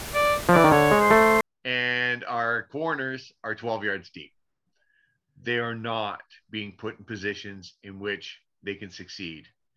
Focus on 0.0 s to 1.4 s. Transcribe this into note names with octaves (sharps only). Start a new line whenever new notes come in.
D5
F3
E3 D5
D#3
D3 C#5
G#3
C5
A3